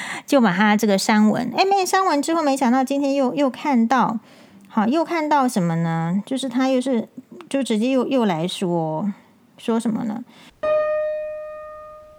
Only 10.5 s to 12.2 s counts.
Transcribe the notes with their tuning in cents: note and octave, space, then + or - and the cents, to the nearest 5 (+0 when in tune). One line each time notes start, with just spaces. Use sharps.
D#5 -30